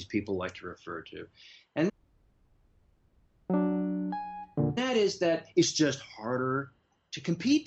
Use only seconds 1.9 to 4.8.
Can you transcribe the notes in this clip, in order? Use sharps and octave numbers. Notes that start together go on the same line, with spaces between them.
F#3 D4
G#5
E2 A#2 D3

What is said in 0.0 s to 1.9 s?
people like to refer to, and